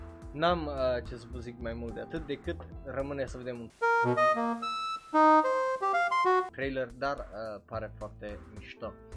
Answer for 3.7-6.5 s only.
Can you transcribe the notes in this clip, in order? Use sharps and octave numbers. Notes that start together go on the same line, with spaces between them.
A#4
B2
D#5
A#3
E6
D#4
C5
G4
F5
C6
F#4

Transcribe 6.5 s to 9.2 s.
trailer, dar uh, pare foarte mișto.